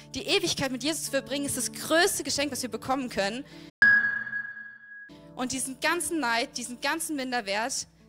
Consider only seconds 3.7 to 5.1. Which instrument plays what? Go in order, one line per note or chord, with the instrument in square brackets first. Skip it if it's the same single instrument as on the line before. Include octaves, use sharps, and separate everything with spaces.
[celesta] G#6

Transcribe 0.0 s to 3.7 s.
Die Ewigkeit mit Jesus zu verbringen, ist das größte Geschenk, was wir bekommen können.